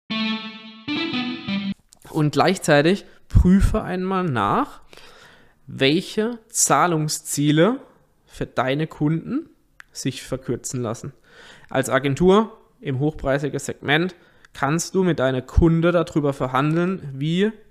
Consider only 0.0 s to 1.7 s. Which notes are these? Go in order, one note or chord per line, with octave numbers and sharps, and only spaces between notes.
A3
D4
E4
B3
G3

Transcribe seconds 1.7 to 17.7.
Und gleichzeitig prüfe einmal nach, welche Zahlungsziele für deine Kunden sich verkürzen lassen. Als Agentur im hochpreisigen Segment kannst du mit deiner Kunde darüber verhandeln, wie